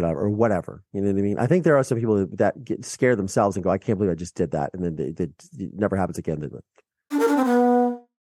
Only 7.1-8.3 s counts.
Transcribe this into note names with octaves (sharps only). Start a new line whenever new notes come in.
D4
A#4
D4
C4
B3